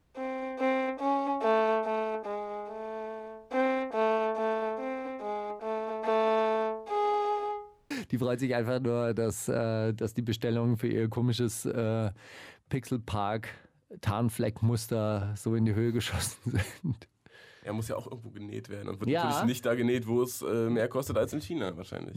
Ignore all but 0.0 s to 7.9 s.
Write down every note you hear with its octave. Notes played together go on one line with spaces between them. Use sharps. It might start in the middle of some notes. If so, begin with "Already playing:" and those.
C4
C4
C#4
A3
A3
G#3
A3
C4
A3
A3
C4
G#3
A3
A3
G#4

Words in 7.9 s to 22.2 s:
die freuen sich einfach nur, dass, äh, dass die Bestellungen für ihr komisches äh, Pixelpark Tarnfleckmuster so in die Höhe geschossen sind. Er muss ja auch irgendwo genäht werden und wird ja. natürlich nicht da genäht, wo es äh, mehr kostet als in China wahrscheinlich.